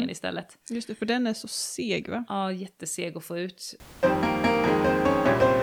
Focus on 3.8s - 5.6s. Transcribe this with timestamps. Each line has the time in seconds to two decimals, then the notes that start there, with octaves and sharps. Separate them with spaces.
4.03 F2 D#3 G3 C4 C5
4.23 A#3 A#4
4.43 A#3 A#4
4.64 F2 D#3 G#3 A#3 A#4
4.84 C4 C5
5.05 C#4 C#5
5.25 C2 A#2 G3 C#4 C#5
5.40 C4 C5